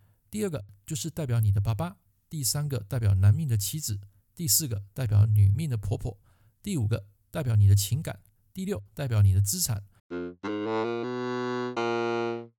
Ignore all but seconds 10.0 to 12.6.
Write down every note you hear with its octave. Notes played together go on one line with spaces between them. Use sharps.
F2
G2
G#2
A2
A#2
B2
A#2